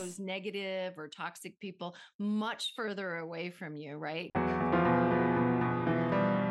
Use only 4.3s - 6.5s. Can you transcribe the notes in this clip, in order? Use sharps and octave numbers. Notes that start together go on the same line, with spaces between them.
E2 F#3 F#4
E2
F3 F4
B2
B3
B2
B2
E3
G3